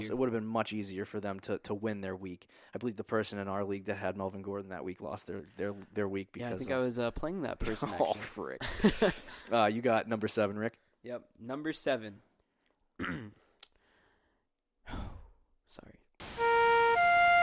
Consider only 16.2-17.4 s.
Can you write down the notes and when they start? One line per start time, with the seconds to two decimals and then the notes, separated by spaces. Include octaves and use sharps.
16.39 A#4
16.96 F5